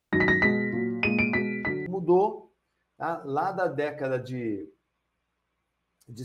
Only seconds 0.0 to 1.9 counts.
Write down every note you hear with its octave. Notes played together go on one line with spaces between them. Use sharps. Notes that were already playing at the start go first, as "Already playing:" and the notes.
F#2 D#3 F#3 A#6
B6
A#6
B2 G#3 B6
A#2 F#3
A#2 G#3 D#7
D7
B2 G#3 B6
D3 F#3 B6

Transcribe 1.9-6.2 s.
mudou, Tá? Lá da década de, de